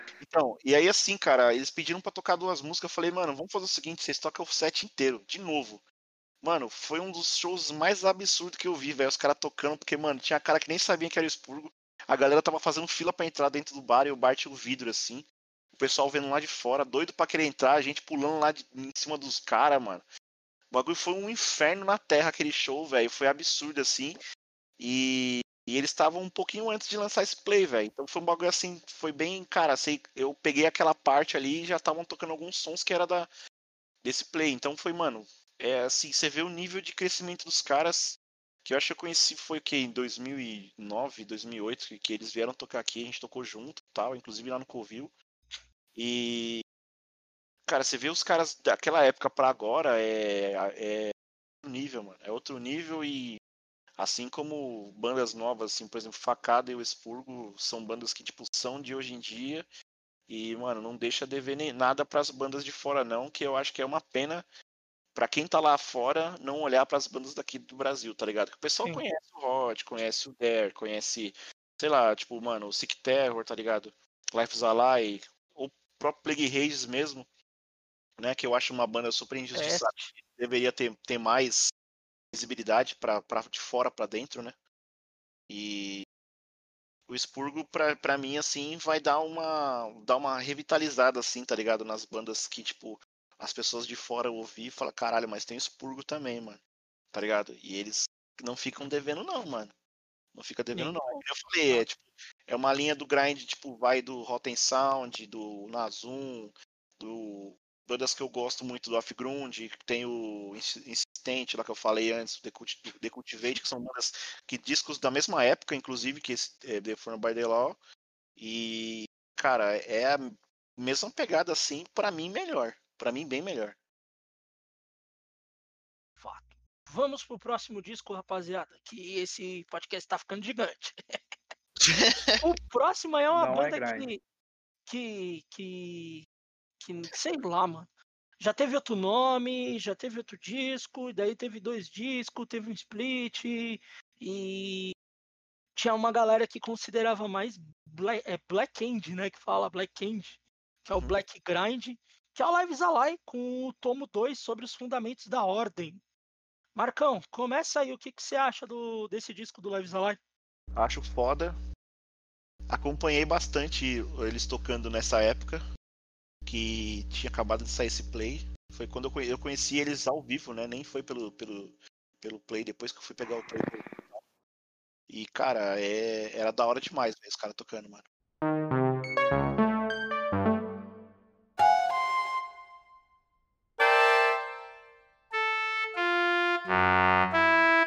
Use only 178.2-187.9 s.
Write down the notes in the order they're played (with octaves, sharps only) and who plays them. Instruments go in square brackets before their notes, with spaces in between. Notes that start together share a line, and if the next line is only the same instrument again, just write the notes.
[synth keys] D#3
C3
C#7
C#5
C#2
A3
G6
D5
G2
A3
[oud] F5 [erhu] F#5 [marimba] G#5
[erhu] C6
[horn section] A#4 C5 D5 E5 G5 A5
[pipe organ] A4
F4
F#2
E4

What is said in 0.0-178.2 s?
Então, e aí assim, cara, eles pediram pra tocar duas músicas. Eu falei, mano, vamos fazer o seguinte: vocês tocam o set inteiro, de novo. Mano, foi um dos shows mais absurdos que eu vi, velho. Os caras tocando, porque, mano, tinha cara que nem sabia que era o expurgo. A galera tava fazendo fila pra entrar dentro do bar e o bar tinha o vidro assim. O pessoal vendo lá de fora, doido pra querer entrar, a gente pulando lá de- em cima dos caras, mano. O bagulho foi um inferno na terra aquele show, velho. Foi absurdo assim. E, e eles estavam um pouquinho antes de lançar esse play, velho. Então foi um bagulho assim, foi bem, cara, assim, eu peguei aquela parte ali e já estavam tocando alguns sons que era da desse play. Então foi, mano, é assim, você vê o nível de crescimento dos caras que eu acho que eu conheci foi o que em 2009, 2008 que, que eles vieram tocar aqui, a gente tocou junto, tal, inclusive lá no Covil. E cara, você vê os caras daquela época pra agora é é outro nível, mano. É outro nível e assim como bandas novas, assim, por exemplo, Facada e o Expurgo são bandas que tipo são de hoje em dia e, mano, não deixa dever nem nada pras bandas de fora não, que eu acho que é uma pena pra quem tá lá fora não olhar pras bandas daqui do Brasil, tá ligado? Que o pessoal Sim. conhece o Rod, conhece o Dare, conhece, sei lá, tipo, mano, o Sick Terror, tá ligado? Life's Alive, ou o próprio Plague Rages mesmo, né, que eu acho uma banda super injustiçada, deveria ter, ter mais visibilidade pra, pra de fora pra dentro, né? E o Expurgo, pra, pra mim, assim, vai dar uma, dar uma revitalizada, assim, tá ligado? Nas bandas que, tipo, as pessoas de fora ouvir e falam, caralho, mas tem Expurgo também, mano. Tá ligado? E eles não ficam devendo, não, mano. Não fica devendo, não. É que Eu falei, é, tipo, é uma linha do grind, tipo, vai do Rotten Sound, do Nazum, do bandas que eu gosto muito do Off-Ground, tem o Insi- Insistente lá que eu falei antes, The Cult- The Cultivate, que são bandas que discos da mesma época, inclusive, que esse é, The Form by the Law. E, cara, é a mesma pegada assim, pra mim melhor. Pra mim bem melhor. Fato. Vamos pro próximo disco, rapaziada. Que esse podcast tá ficando gigante. o próximo é uma Não é banda grande. que, que, que. que. Sei lá, mano. Já teve outro nome, já teve outro disco, e daí teve dois discos, teve um split, e tinha uma galera que considerava mais Black, é Black End, né? Que fala Black End, que é o Uhum. Black Grind, que é o Lives Alive com o tomo 2 sobre os fundamentos da ordem. Marcão, começa aí, o que, que você acha do, desse disco do Lives Alive? Acho foda. Acompanhei bastante eles tocando nessa época, que tinha acabado de sair esse play. Foi quando eu conhe- eu conheci eles ao vivo, né? Nem foi pelo, pelo, pelo play, depois que eu fui pegar o play. E, cara, é, era da hora demais ver os caras tocando, mano.